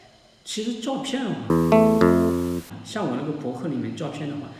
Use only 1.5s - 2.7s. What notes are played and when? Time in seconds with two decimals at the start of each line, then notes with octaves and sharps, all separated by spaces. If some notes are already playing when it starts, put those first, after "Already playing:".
Already playing: E2
1.72 A3
2.01 F2